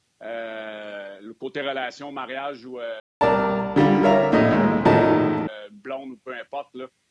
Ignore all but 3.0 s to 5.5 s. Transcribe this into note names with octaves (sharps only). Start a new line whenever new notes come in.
C2 A#4 D5 A5
D3 G3 F4 G4
A#4 C#5 E5 F5 A#5
A#1 A2 D#5
D#2 G#3
E2 A2 D#3 F3 D#5 A5